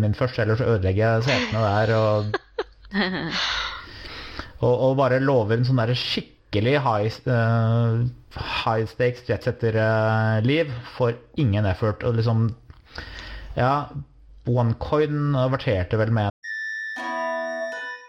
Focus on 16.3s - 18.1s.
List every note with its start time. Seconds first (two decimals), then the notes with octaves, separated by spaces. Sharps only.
16.43 A6 A#6
16.96 B3 E4 C#5
17.72 B4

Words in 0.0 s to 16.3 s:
min først, ellers så ødelegger jeg setene der. Og, og, og bare lover en sånn der skikkelig high, uh, high stakes jetsetter-liv for ingen effort. Og liksom Ja, OneCoin averterte vel med